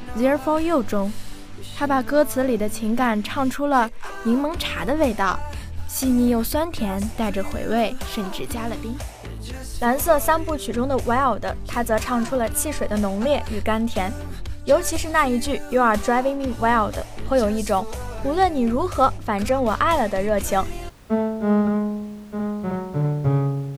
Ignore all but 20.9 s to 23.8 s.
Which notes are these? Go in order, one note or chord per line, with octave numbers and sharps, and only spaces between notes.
A3
G#3
G#3
F#3
D3
C#3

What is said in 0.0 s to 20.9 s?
《There For You》中。他把歌词里的情感唱出了柠檬茶的味道，细腻又酸甜，带着回味，甚至加了冰。蓝色三部曲中的 Wild，他则唱出了汽水的浓烈与甘甜，尤其是那一句 You are driving me wild，会有一种无论你如何，反正我爱了的热情。